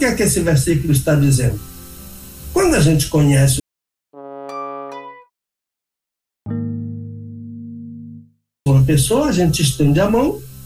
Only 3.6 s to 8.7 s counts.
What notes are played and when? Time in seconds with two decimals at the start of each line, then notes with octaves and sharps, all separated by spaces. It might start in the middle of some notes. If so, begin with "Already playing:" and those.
4.15 C#3
4.49 D6
4.92 B4
6.46 G#2 D#3 A#3